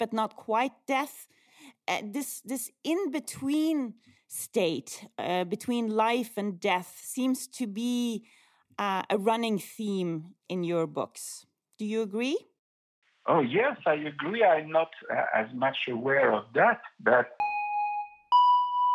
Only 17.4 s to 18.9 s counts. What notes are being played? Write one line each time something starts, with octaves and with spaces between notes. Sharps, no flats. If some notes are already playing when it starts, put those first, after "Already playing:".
Already playing: G#5
B5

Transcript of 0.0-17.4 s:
but not quite death. Uh, this this in between state uh, between life and death seems to be uh, a running theme in your books. Do you agree? Oh, yes, I agree. I'm not uh, as much aware of that, but